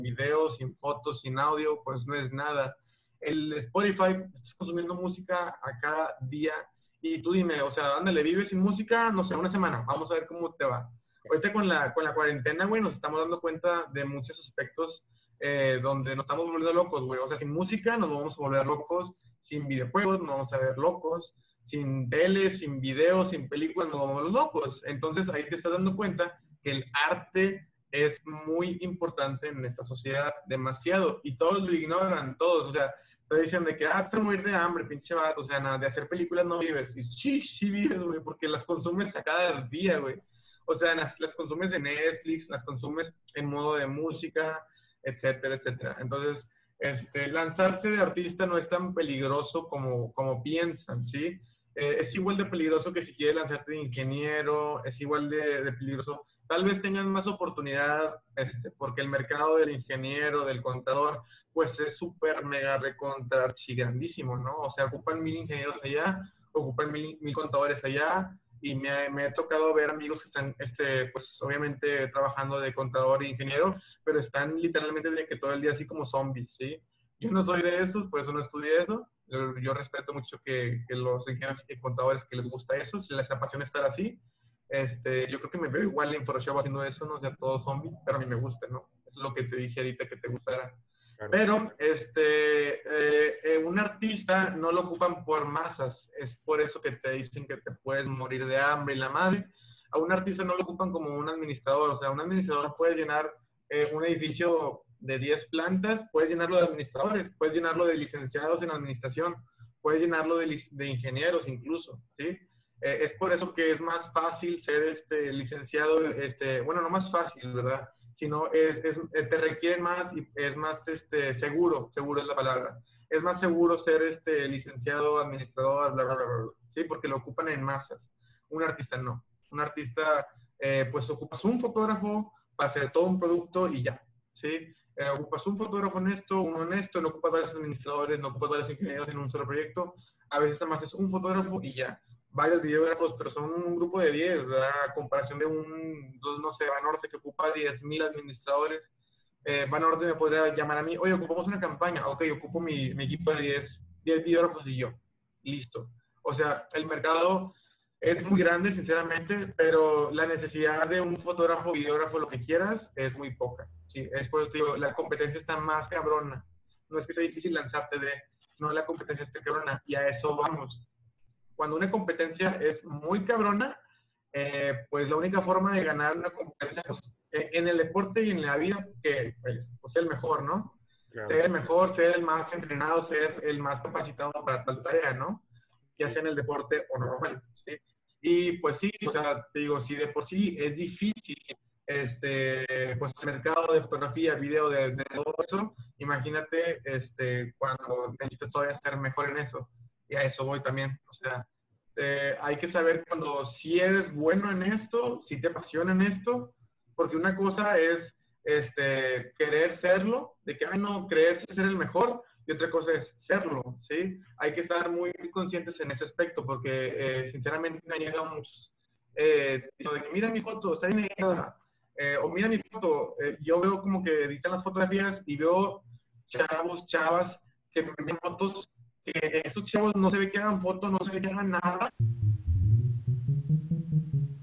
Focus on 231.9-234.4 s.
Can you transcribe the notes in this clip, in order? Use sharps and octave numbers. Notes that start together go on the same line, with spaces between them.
A#2
G#2
E2
F#2
G#2
A#2
B2
B2
C#3
D#3
E3
D#3
C#3